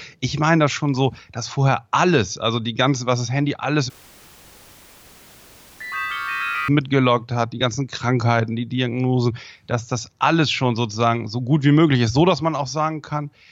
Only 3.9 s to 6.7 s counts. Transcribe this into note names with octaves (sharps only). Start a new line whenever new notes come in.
A6 B6
C#6 D#6 G6 A6 B6 E7
D6 F6 G#6 A6 C#7 G7
A6 A#6 D#7 E7
E6 F6 G#6 B6 D#7 E7
D#6 B6 D7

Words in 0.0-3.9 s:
Ich meine das schon so, dass vorher alles, also die ganze, was das Handy alles